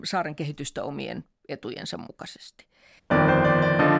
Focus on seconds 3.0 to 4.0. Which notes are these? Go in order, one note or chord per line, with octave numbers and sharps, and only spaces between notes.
G1 F2 D#3 D5
C5
D5
D5
D3 F3 D#5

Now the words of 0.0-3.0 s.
saaren kehitystä omien etujensa mukaisesti.